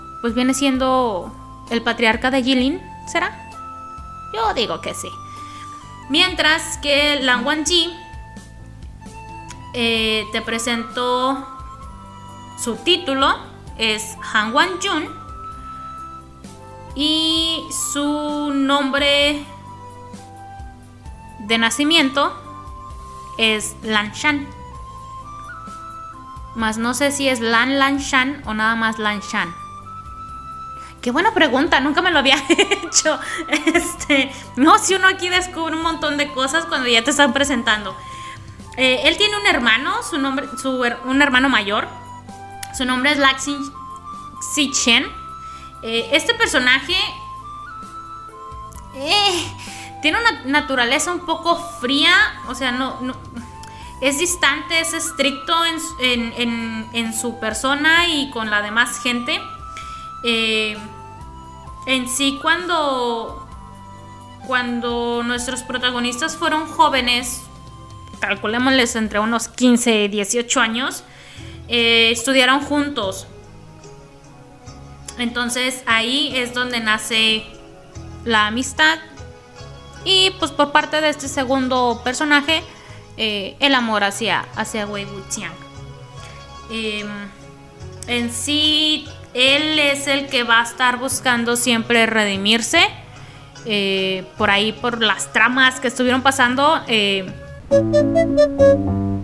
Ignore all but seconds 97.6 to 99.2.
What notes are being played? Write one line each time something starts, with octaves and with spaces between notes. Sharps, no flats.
A2 C#5
D5
C#4
E5
C#4
D5
G2 C#5
G2